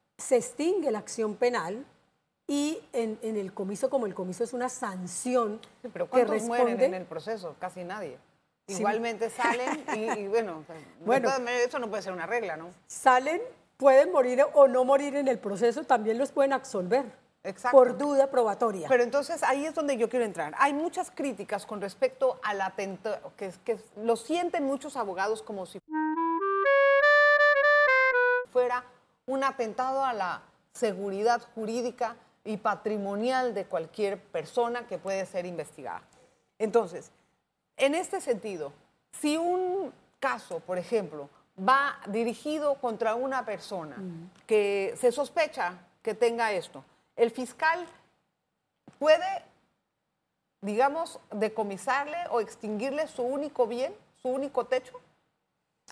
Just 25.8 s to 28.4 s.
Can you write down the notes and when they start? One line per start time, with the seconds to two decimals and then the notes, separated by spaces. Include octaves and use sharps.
25.90 D#4
26.16 E4
26.39 G4
26.64 C#5
27.02 D5
27.38 D5
27.55 C#5
27.63 D5
27.87 C5
28.13 B4